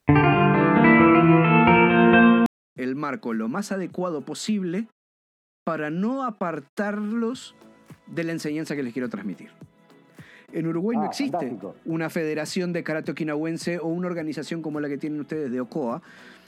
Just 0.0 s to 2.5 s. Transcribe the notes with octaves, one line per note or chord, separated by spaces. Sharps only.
D3
G4
F4
G3
E3 D4
A#3
E4
E3
F4
E3
A#3 A4
F3 A#4
A#3 C5
A#3 C5